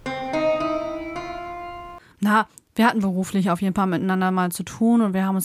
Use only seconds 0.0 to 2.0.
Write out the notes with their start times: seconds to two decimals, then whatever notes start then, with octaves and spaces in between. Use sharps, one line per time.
0.06 C4
0.33 D#4
0.60 E4
1.16 F4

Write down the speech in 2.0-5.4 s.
Na, wir hatten beruflich auf jeden Fall miteinander mal zu tun und wir haben uns